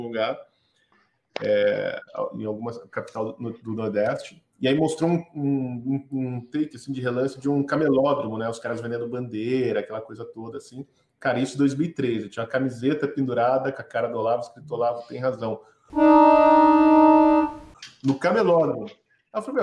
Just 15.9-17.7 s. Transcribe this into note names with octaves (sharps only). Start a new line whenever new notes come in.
D4 D#4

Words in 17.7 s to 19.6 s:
No camelódromo. Aí eu falei,